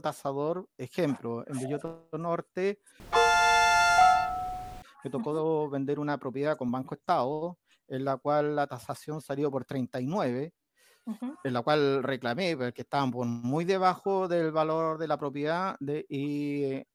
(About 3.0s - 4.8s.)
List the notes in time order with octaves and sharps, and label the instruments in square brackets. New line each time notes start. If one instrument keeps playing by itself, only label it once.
[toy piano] A#4 C6 D6 [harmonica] F5 [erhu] A5
[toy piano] F#5 E6